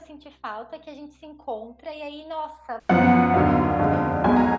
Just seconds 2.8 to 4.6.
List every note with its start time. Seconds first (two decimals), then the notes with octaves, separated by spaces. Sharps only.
2.89 F#2 F3 B3 F#5
3.34 D#2 D3 F#3 B3 F5
3.79 F2 D3 G#3
4.24 B1 B2 G#3 G#5
4.36 A#5